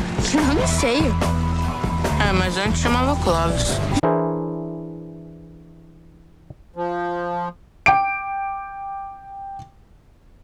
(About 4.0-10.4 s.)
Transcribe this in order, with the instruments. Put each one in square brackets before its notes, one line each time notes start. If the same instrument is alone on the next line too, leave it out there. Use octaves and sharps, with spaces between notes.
[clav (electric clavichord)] E3 D4 E4 G#4 A#4 C5
[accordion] F3
[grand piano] G5 D6 D7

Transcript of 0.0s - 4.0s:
Que nome feio. É, mas antes chamava Clóvis.